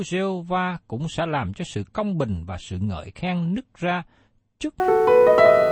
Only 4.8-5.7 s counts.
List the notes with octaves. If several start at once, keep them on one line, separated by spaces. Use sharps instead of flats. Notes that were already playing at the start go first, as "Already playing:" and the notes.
Already playing: F#4
A4
B4
D#5
E5
D#5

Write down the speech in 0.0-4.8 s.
Rêu Va cũng sẽ làm cho sự công bình và sự ngợi khen nứt ra trước